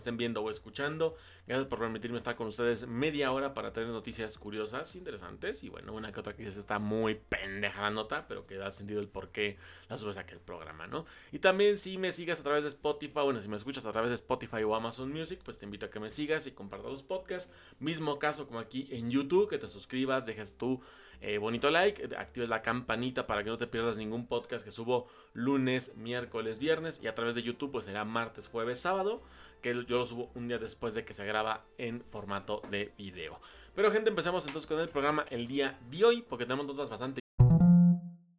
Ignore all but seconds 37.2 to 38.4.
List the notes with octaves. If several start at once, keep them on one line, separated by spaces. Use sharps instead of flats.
B2
E3
F3